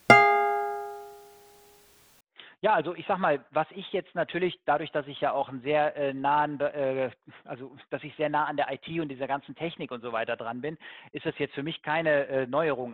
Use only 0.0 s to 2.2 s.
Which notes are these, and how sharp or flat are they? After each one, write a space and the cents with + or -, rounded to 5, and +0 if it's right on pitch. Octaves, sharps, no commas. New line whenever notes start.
G#4 -25 F5 +0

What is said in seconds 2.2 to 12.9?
Ja, also ich sag mal, was ich jetzt natürlich, dadurch, dass ich ja auch einen sehr äh, nahen, äh, also dass ich sehr nah an der IT und dieser ganzen Technik und so weiter dran bin, ist das jetzt für mich keine äh, Neuerung.